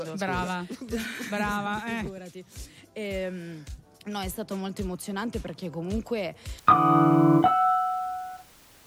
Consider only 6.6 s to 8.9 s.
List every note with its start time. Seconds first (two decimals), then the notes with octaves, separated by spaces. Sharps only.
6.68 D3 E3 F#5 D6 D#6
7.44 F#5 E6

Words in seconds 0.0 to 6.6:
Scusa, Brava, brava. eh. Figurati. Ehm, no, è stato molto emozionante perché comunque